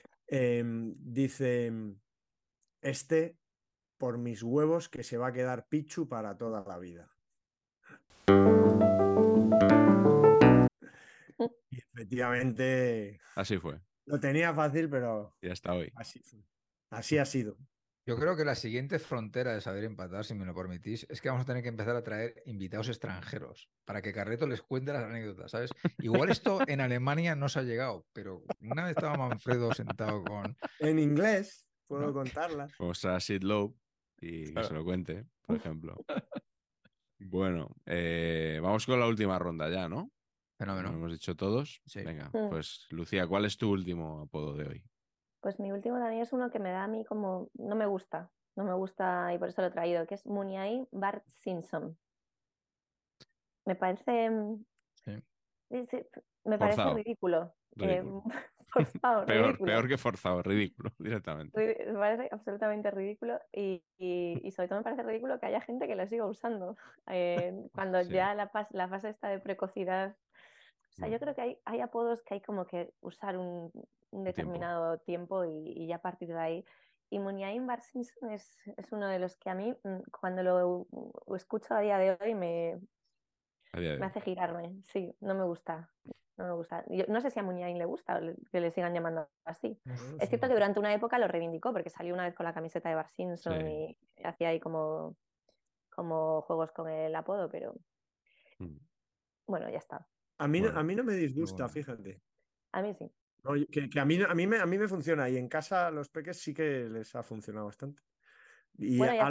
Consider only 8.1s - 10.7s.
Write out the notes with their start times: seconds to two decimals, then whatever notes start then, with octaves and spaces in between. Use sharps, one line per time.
8.28 G2 G4
8.46 A3
8.63 A2
8.81 E5
8.99 G4
9.17 A3
9.35 A2
9.52 E5
9.61 G2
9.69 A2 D4
9.87 G3
10.05 D3
10.24 A4
10.41 B1 B2 D4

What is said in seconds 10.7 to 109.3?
Y efectivamente Así fue. Lo tenía fácil, pero Y hasta hoy. así. Así ha sido. Yo creo que la siguiente frontera de saber empatar, si me lo permitís, es que vamos a tener que empezar a traer invitados extranjeros para que Carreto les cuente las anécdotas, ¿sabes? Igual esto en Alemania no se ha llegado, pero una vez estaba Manfredo sentado con... En inglés puedo ¿No? contarlas. Vamos a Sid Lowe y que se lo cuente, por ejemplo. Bueno, eh, vamos con la última ronda ya, ¿no? Lo Fenómeno. hemos dicho todos. Sí. Venga, Mm. pues Lucía, ¿cuál es tu último apodo de hoy? Pues mi último también es uno que me da a mí como, no me gusta, no me gusta y por eso lo he traído, que es Muniai Bart Simpson. Me parece, Sí. sí, sí, me parece ridículo. eh, Ridículo. forzado, Peor, ridículo. peor que forzado, ridículo, directamente. Me parece absolutamente ridículo y, y- y sobre todo me parece ridículo que haya gente que lo siga usando eh, cuando Sí. ya la, la fase está de precocidad. O sea, yo Mm. creo que hay, hay apodos que hay como que usar un, un determinado tiempo, y, y ya a partir de ahí. Y Muniain Bar Simpson es, es uno de los que a mí, mm, cuando lo, escucho a día de hoy, me, A día de me hoy. hace girarme. Sí, no me gusta. No me gusta. Yo no sé si a Muniain le gusta que le sigan llamando así. Es cierto que durante una época lo reivindicó porque salió una vez con la camiseta de Bar Simpson Sí. y hacía ahí como, como juegos con el apodo, pero Mm. bueno, ya está. A mí, no- Bueno, a mí no me disgusta, bueno. fíjate. A mí sí. No, que, que a mí, a, mí me, a mí me funciona y en casa a los peques sí que les ha funcionado bastante. Y Bueno, ha está.